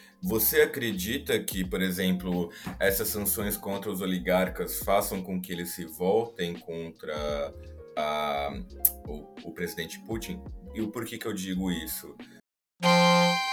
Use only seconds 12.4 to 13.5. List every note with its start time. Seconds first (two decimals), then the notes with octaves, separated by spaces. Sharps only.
12.82 F3 G5 C6